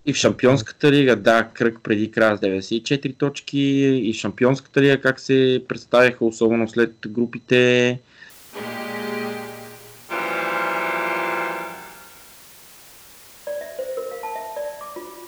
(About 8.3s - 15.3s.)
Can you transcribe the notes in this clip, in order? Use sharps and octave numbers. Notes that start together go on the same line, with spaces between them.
A#2 G#3 G4
F#2 A#2 E3 F3 G3
D5
E5
C5
A#4
F5
A5
E5
D5
D6
F4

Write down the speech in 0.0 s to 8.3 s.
и в Шампионската лига, да, кръг преди края с 94 точки. И в Шампионската лига как се представяха, особено след групите,